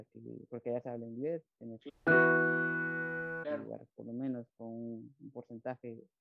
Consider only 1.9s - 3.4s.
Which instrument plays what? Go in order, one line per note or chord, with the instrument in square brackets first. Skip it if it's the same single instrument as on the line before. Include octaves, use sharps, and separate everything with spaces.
[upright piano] E3 B3 F#4 [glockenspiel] F#6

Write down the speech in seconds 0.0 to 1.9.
que, porque ya se habla inglés, tienes que